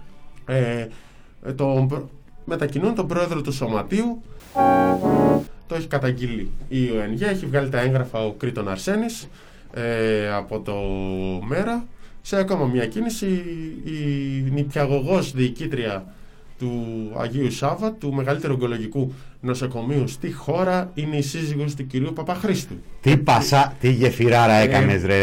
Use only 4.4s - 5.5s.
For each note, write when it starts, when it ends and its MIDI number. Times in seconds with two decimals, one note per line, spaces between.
4.56 4.93 35
4.56 4.93 42
4.56 4.93 58
4.56 4.93 61
4.56 4.93 79
5.02 5.35 38
5.02 5.35 46
5.02 5.35 50
5.02 5.35 54
5.02 5.35 56
5.02 5.35 61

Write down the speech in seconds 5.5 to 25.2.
το έχει καταγγείλει η ΟΕΝΓΕ, έχει βγάλει τα έγγραφα ο Κρήτον Αρσένης ε, από το ΜΕΡΑ. Σε ακόμα μια κίνηση η νηπιαγωγός διοικήτρια του Αγίου Σάβα, του μεγαλύτερου ογκολογικού νοσοκομείου στη χώρα, είναι η σύζυγος του κυρίου Παπαχρήστου. Τι πασά, τι γεφυράρα έκανες ρε.